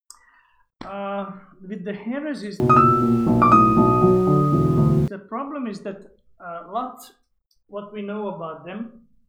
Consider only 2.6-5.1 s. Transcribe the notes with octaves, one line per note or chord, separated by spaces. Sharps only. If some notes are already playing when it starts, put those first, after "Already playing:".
Already playing: F#1 B2
D#6
A#2 E6
A#2
B1
D6
A2 D#6
B1
F#3
D3
E1
D2